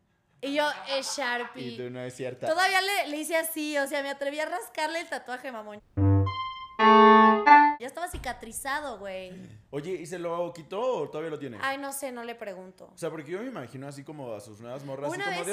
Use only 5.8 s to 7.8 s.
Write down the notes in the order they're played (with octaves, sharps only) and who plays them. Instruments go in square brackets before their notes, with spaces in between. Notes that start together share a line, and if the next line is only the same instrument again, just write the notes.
[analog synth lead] G2
C6
[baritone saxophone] A3 [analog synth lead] G#4
[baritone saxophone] D4